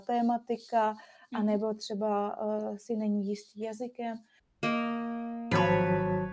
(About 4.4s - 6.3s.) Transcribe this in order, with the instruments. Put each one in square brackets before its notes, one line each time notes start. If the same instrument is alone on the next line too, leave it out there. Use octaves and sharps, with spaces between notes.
[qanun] A#3 D#5
[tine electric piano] G#1 F#3 A5 [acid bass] F3 [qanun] B4 C#5